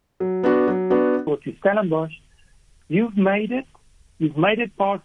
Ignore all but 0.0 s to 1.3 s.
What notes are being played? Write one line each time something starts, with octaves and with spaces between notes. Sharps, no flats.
F#3
B3 D4 F#4
F#3
B3 D4 F#4